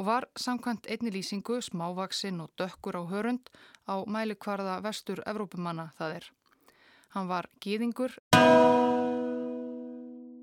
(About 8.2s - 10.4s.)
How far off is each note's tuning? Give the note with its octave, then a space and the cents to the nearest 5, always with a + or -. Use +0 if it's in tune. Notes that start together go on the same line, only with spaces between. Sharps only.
B3 +0 E4 -40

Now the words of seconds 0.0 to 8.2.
var samkvæmt einni lýsingu smávaksinn og dökkur á hörund á mælikvarða vestur Evrópumanna það er. Hann var gýðingur